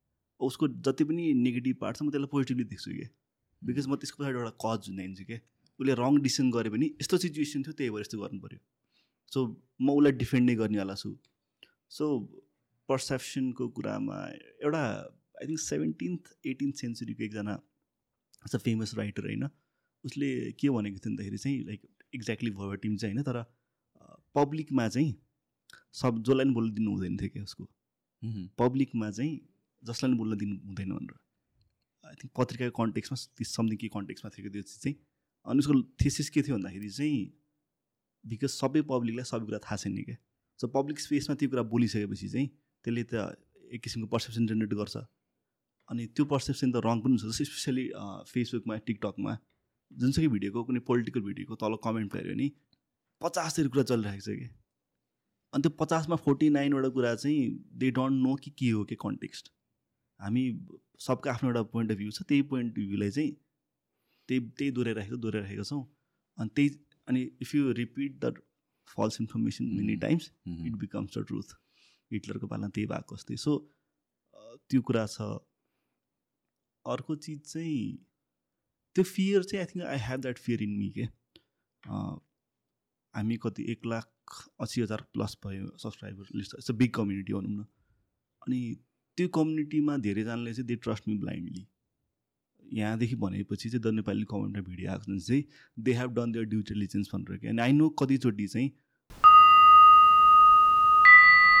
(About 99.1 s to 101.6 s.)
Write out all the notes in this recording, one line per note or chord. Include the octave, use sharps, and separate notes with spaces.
D#6
B6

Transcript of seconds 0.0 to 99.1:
उसको जति पनि नेगेटिभ पार्ट छ म त्यसलाई पोजिटिभली देख्छु क्या बिकज म त्यसको पछाडि एउटा कज हुँदैछु क्या उसले रङ डिसिसन गर्यो भने यस्तो सिचुएसन थियो त्यही भएर यस्तो गर्नु पऱ्यो सो म उसलाई डिफेन्ड नै गर्नेवाला छु। सो पर्सेप्सनको कुरामा एउटा आई थिङ्क सेभेन्टिन्थ एटिन्थ सेन्चुरीको एकजना अ फेमस राइटर होइन? उसले के भनेको थियो भन्दाखेरि चाहिँ लाइक एक्ज्याक्टली भर्टिम चाहिँ होइन? तर पब्लिकमा चाहिँ सब जसलाई पनि बोल्न दिनु हुँदैन थियो क्या उसको। पब्लिकमा चाहिँ जसलाई पनि बोल्न दिनु हुँदैन भनेर। आई थिङ्क पत्रिकाको कन्टेक्समा समथिङ के कन्टेक्समा थियो त्यो चिज चाहिँ अनि उसको थेसिस के थियो भन्दाखेरि चाहिँ बिकज सबै पब्लिकलाई सबै कुरा थाहा छैन क्या। सो पब्लिक स्पेसमा त्यो कुरा बोलिसकेपछि चाहिँ त्यसले त एक किसिमको पर्सेप्सन जेनेरेट गर्छ। अनि त्यो पर्सेप्सन त रङ पनि हुन्छ। जस्तै स्पेसली फेसबुकमा टिकटकमा जुनसुकै भिडियोको कुनै पोलिटिकल भिडियोको तल कमेन्ट हेऱ्यो भने पचासहरू कुरा चलिरहेको छ कि। अनि त्यो पचासमा फोर्टी नाइनवटा कुरा चाहिँ दे डोन्ट नो कि के हो कि कन्टेक्स्ट हामी सबको आफ्नो एउटा पोइन्ट अफ भ्यू छ त्यही पोइन्ट अफ भ्यूलाई चाहिँ त्यही त्यही दोहोऱ्याइराखेको दोहोऱ्याइराखेको छौँ। अनि त्यही अनि if you repeat the false information many times it becomes the truth हिटलरको पालमा त्यही भएको जस्तै। सो त्यो कुरा छ। अर्को चिज चाहिँ त्यो फियर चाहिँ I think I have that fear in me के। हामी कति एक लाख असी हजार प्लस भयो subscriber list it's a big community भनौँ न। अनि त्यो कम्युनिटीमा धेरैजनाले चाहिँ दे ट्रस्ट मी ब्लाइन्डली यहाँदेखि भनेपछि चाहिँ द नेपाली कमेन्टमा भिडियो आएको छ चाहिँ they have done their due diligence भनेर कि। अनि आई नो कतिचोटि चाहिँ